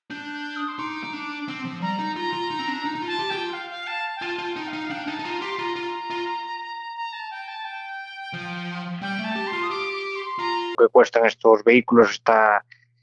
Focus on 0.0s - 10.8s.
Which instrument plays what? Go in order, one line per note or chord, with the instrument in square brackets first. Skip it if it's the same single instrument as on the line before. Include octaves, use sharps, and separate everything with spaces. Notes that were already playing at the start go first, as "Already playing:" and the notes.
[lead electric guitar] D4 [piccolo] G6
[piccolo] G6
D#6
C6
[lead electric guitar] D#4 [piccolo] D6
[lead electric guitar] D#4
D4
C4
F3
[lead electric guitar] G3 [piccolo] A#5
[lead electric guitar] D#4
[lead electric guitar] F4 [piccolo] A#5
[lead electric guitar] F4
D#4
C4
D4
D#4
D#4
F4
[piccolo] A5
[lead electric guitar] G4
[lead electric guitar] G4 [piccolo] G5
[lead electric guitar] F4
[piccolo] F5
F5
A5
G5
[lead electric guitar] F4 [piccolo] A5
[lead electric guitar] F4
[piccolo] G5
[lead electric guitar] D#4
[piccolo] F5
[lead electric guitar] D#4
[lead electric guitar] D4 [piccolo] G5
[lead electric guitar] D#4 [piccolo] A5
[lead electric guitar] D#4
[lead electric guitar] F4 [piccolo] A#5
[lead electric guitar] G4 [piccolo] C6
[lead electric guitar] F4 [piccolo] A#5
[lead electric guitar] F4
F4
[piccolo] A#5
A5
G5
A5
G5
[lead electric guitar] F3
[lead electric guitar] G3 [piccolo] G5
[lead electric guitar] A3
[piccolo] A5
[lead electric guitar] G4
[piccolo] C6
[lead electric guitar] F4
[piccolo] D#6
[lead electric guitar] G4 [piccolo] D6
[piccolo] D6
C6
[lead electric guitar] F4 [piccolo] A#5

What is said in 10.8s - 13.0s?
que cuestan estos vehículos está